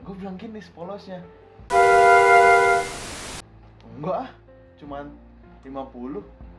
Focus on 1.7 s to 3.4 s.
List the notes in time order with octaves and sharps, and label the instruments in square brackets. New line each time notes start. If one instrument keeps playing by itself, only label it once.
[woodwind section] G4 A#4 B4 F5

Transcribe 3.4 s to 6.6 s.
Enggak ah, cuman 50